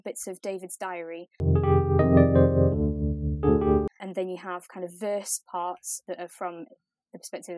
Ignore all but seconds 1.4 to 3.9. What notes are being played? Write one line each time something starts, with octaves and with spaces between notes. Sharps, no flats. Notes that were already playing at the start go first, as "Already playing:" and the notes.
Already playing: F2 C3 D#3
G#4
G4
F2 C3 D#3 D#5
D5
C5
D2 D3
D2 D3 G#4
G4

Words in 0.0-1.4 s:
bits of David's diary,